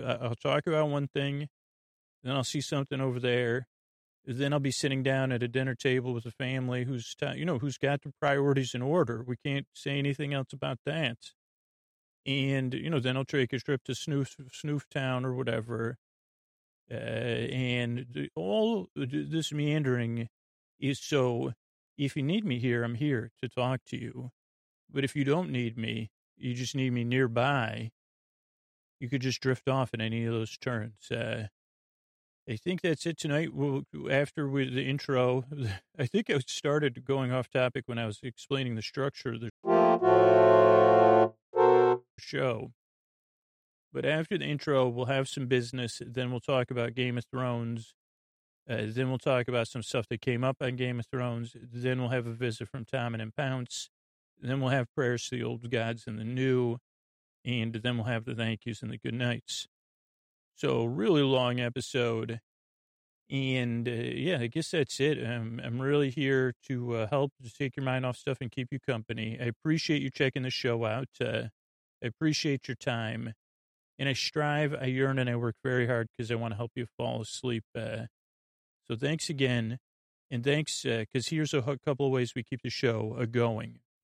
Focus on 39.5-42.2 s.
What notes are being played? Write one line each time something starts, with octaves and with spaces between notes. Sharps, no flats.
F3 A3 A#3 F4 G4
A2 F3 A3 F4 F#4
B2 F#4 A4 A#4 C5